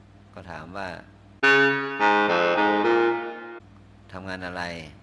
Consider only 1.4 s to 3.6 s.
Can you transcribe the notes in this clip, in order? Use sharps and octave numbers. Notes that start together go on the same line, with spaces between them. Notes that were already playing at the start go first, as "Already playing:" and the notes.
C#3
G#2
F2
G#2
A#2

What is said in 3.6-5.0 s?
ทำงานอะไร